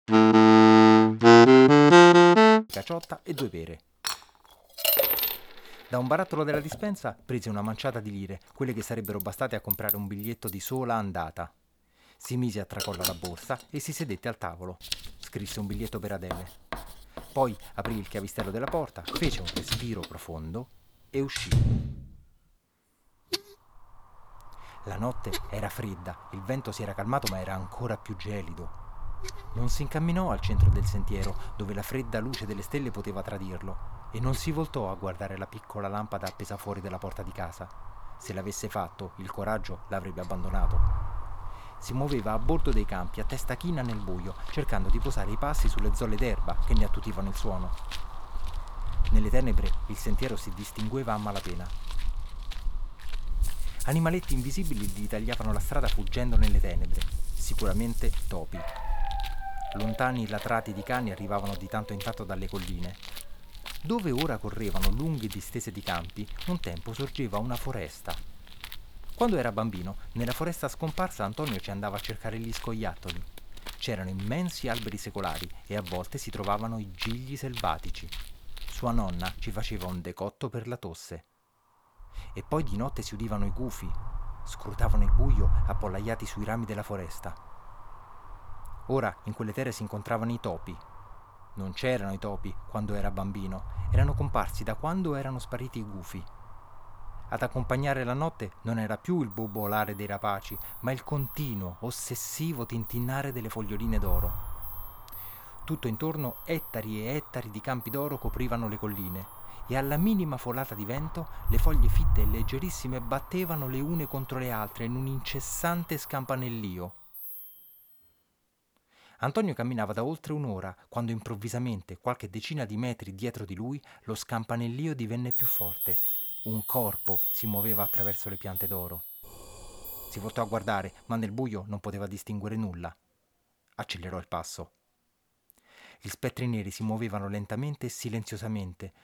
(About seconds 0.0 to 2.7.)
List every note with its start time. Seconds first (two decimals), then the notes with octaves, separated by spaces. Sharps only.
0.11 A2
0.33 A2
1.23 A#2
1.46 C3
1.68 D3
1.91 F3
2.13 F3
2.36 A3